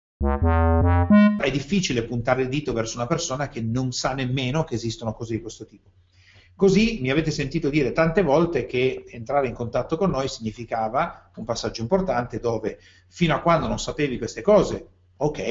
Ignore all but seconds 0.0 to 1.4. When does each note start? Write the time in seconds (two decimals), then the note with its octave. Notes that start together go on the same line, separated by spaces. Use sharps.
0.21 C#2
0.42 E2
0.81 F2
1.10 G#3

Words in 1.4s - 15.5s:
è difficile puntare il dito verso una persona che non sa nemmeno che esistono cose di questo tipo. Così mi avete sentito dire tante volte che entrare in contatto con noi significava un passaggio importante dove fino a quando non sapevi queste cose, ok,